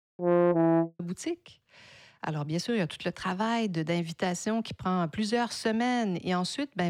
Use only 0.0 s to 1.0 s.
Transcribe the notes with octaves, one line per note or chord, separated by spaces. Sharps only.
F3
E3